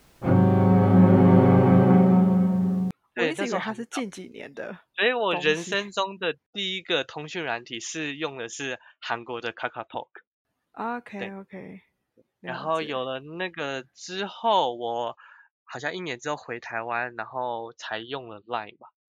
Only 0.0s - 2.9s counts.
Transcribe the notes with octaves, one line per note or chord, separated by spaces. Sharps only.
G#2 C3 F#3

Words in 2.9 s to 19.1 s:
对，一直以为它是近几年的所以我。人生中的第一个通讯软体是用的是韩国的 KakaTalk，OK，OK，然。后有了那个之后，我 好像一年之后回台湾，然后才用了 Line 吧。